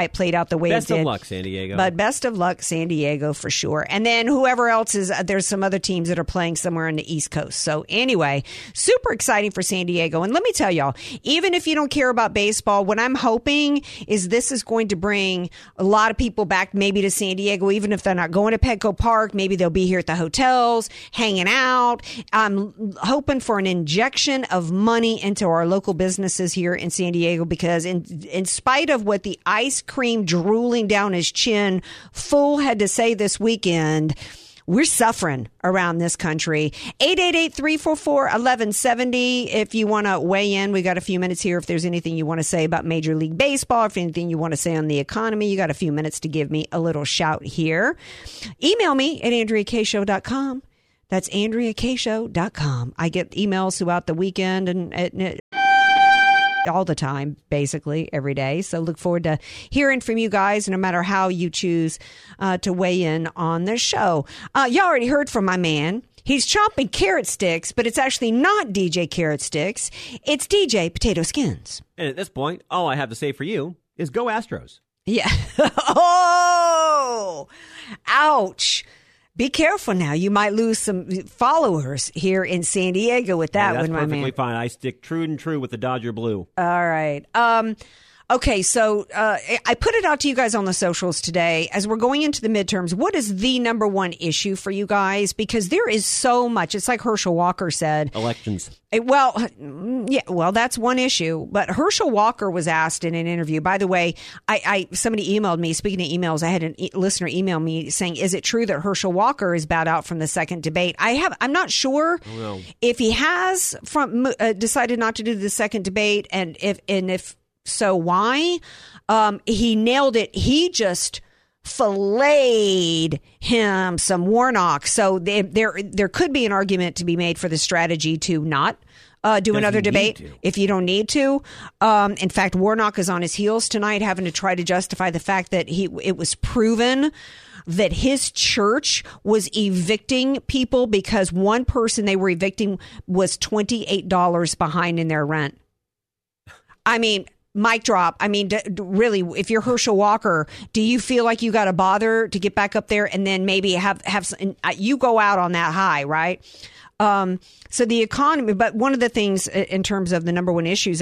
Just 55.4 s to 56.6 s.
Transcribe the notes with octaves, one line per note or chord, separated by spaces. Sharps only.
G5
G5